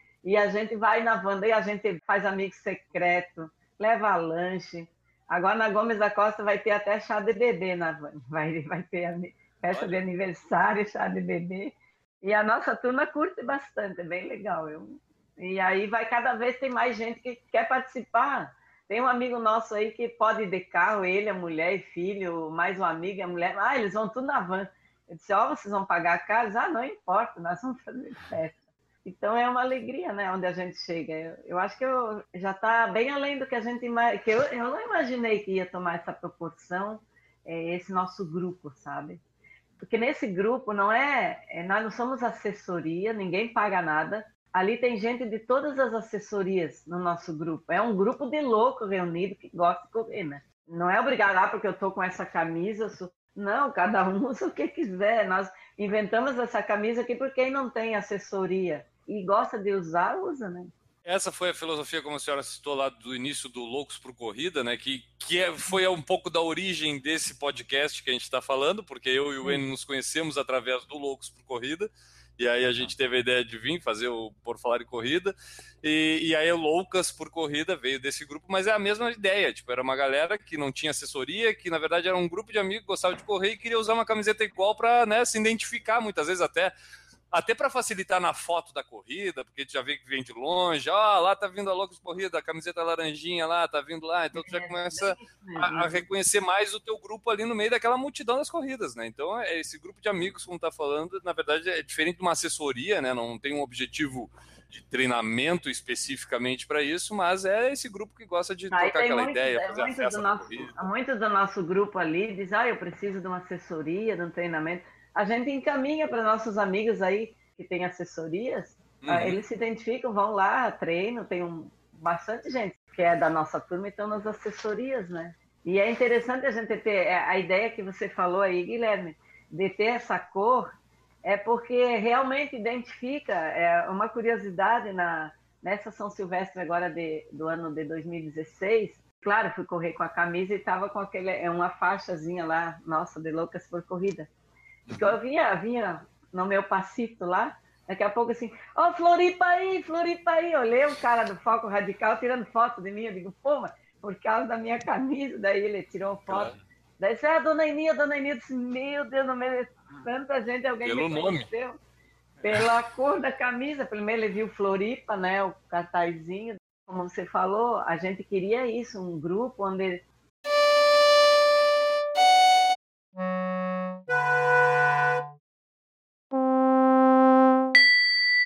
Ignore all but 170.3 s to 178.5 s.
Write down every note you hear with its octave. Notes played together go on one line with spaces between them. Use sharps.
D5
F#5
F#3
D3 B4
C4
B6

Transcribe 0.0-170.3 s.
e, a gente vai na van, daí a gente faz amigo secreto, leva lanche. Agora na Gomes da Costa vai ter até chá de bebê na van. Vai, vai ter festa de aniversário, chá de bebê. E a nossa turma curte bastante, é bem legal. Eu, e aí vai cada vez tem mais gente que quer participar. Tem um amigo nosso aí que pode ir de carro, ele, a mulher e filho, mais um amigo a mulher. Ah, eles vão tudo na van. Eu disse, ó, oh, vocês vão pagar caro? Ah, não importa, nós vamos fazer festa. Então é uma alegria, né, onde a gente chega. Eu, eu acho que eu, já está bem além do que a gente que eu, eu não imaginei que ia tomar essa proporção, é, esse nosso grupo, sabe? Porque nesse grupo não é, é, nós não somos assessoria, ninguém paga nada. Ali tem gente de todas as assessorias no nosso grupo. É um grupo de louco reunido que gosta de correr, né? Não é obrigado lá porque eu tô com essa camisa. Sou... Não, cada um usa o que quiser. Nós inventamos essa camisa aqui porque quem não tem assessoria e gosta de usar, usa, né? Essa foi a filosofia, como a senhora citou lá do início do Loucos por Corrida, né? Que, que é, foi um pouco da origem desse podcast que a gente está falando, porque eu e o Enio nos conhecemos através do Loucos por Corrida. E aí a gente teve a ideia de vir fazer o Por Falar em Corrida. E, e aí o Loucas por Corrida veio desse grupo, mas é a mesma ideia. Tipo, era uma galera que não tinha assessoria, que na verdade era um grupo de amigos que gostava de correr e queria usar uma camiseta igual para né, se identificar, muitas vezes até até para facilitar na foto da corrida, porque tu já vê que vem de longe, ó, oh, lá tá vindo a Loucos Corrida, a camiseta laranjinha lá, tá vindo lá, então tu já é, começa é a, a, reconhecer mais o teu grupo ali no meio daquela multidão das corridas, né? Então, é esse grupo de amigos, como tá falando, na verdade é diferente de uma assessoria, né? Não tem um objetivo de treinamento especificamente para isso, mas é esse grupo que gosta de trocar aquela muito, ideia, é, fazer a festa do nosso, Muitos do nosso grupo ali diz, ah, eu preciso de uma assessoria, de um treinamento a gente encaminha para nossos amigos aí que têm assessorias, uhum. uh, eles se identificam, vão lá, treinam, tem um, bastante gente que é da nossa turma e estão nas assessorias, né? E é interessante a gente ter é, a ideia que você falou aí, Guilherme, de ter essa cor, é porque realmente identifica, é uma curiosidade na, nessa São Silvestre agora de, do ano de 2016, claro, fui correr com a camisa e estava com aquele, é uma faixazinha lá, nossa, de loucas por corrida. Porque eu vinha, vinha no meu passito lá, daqui a pouco assim, ó, oh, Floripa aí, Floripa aí. Olhei o cara do Foco Radical tirando foto de mim. Eu digo, pô, mas por causa da minha camisa. Daí ele tirou foto. Claro. Daí disse, ah, dona Ininha, dona Ininha. disse, meu Deus, no meio de tanta gente, alguém Pelo me conheceu. Nome. Pela cor da camisa. Primeiro ele viu Floripa, né, o cartazinho. Como você falou, a gente queria isso, um grupo onde